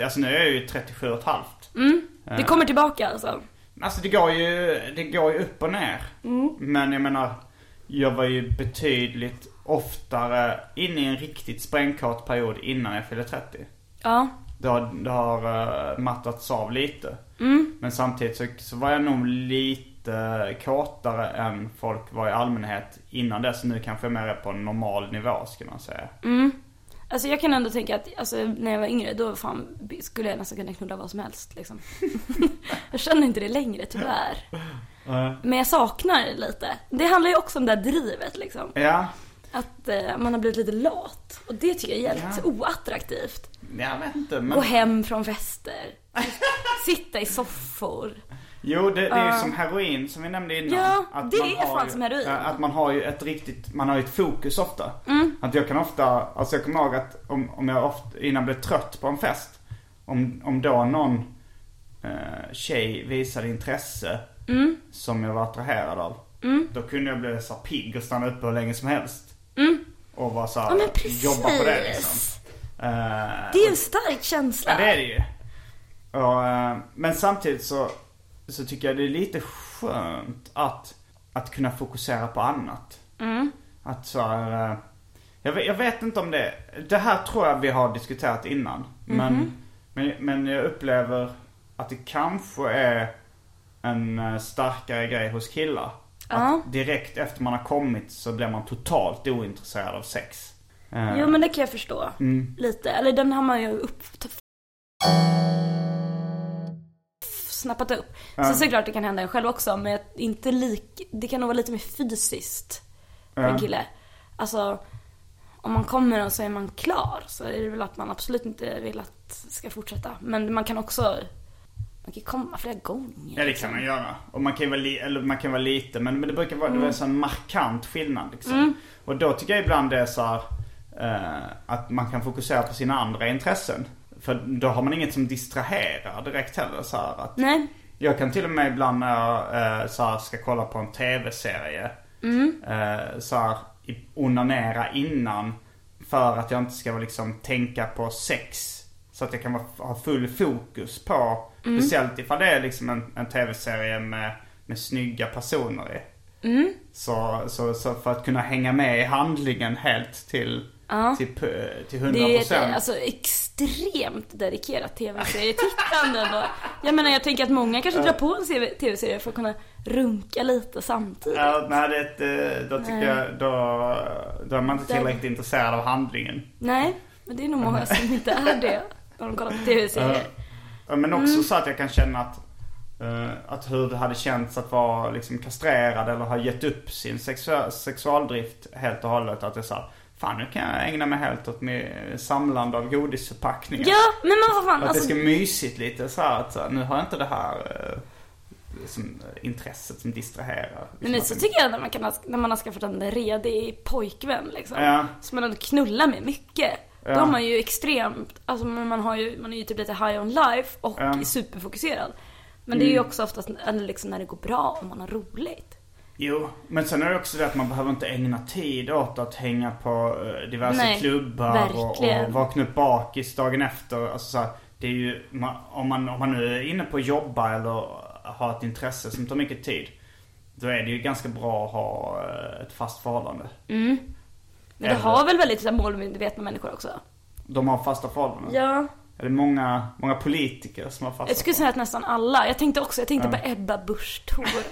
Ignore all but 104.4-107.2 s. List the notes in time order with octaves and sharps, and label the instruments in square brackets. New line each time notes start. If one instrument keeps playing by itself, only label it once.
[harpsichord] F#2 E3 F#5 G5 C#6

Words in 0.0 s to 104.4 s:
Alltså nu är jag ju 37 och ett halvt. Det kommer tillbaka alltså. Alltså det går ju, det går ju upp och ner. Men jag menar, jag var ju betydligt oftare inne i en riktigt sprängkåt period innan jag fyllde 30. Ja. Det har, det har uh, mattats av lite. Men samtidigt så, så var jag nog lite kåtare än folk var i allmänhet innan dess. Nu kanske jag mer är på en normal nivå skulle man säga. Alltså jag kan ändå tänka att alltså, när jag var yngre då fan skulle jag nästan kunna knulla vad som helst liksom. jag känner inte det längre tyvärr. Men jag saknar det lite. Det handlar ju också om det här drivet liksom. Ja, Att eh, man har blivit lite lat. Och det tycker jag är jävligt oattraktivt. jag vet inte Gå men... hem från fester. Sitta i soffor. Jo, det, det är ju som heroin som vi nämnde innan. Ja, Att det man är fan ju- som heroin. ja, Att man har ju ett riktigt, man har ju ett fokus ofta. Mm. Att jag kan ofta, alltså jag kommer ihåg att om, om jag ofta, innan blev trött på en fest. Om, om då någon eh, tjej visade intresse Mm. som jag var attraherad av. Då kunde jag bli så pigg och stanna uppe hur länge som helst. Och vara så här, Mm. Ja, jobba på det liksom. Eh, Det är ju en stark känsla. Ja det är det ju. Och, eh, men samtidigt så, så tycker jag det är lite skönt att, att kunna fokusera på annat. Att så här, eh, jag, vet, jag vet inte om det, det här tror jag vi har diskuterat innan. Men, men, men jag upplever att det kanske är en eh, starkare grej hos killar. Ja. Att direkt efter man har kommit så blir man totalt ointresserad av sex. Eh, Jo men det kan jag förstå. Mm. Lite. Eller den har man ju upp,